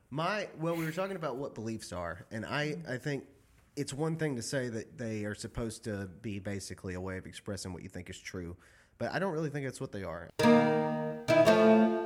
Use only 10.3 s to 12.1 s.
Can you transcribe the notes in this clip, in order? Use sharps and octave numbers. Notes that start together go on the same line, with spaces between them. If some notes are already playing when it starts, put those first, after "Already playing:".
D#3 A#3
D#3 E4
F3 A3 C#4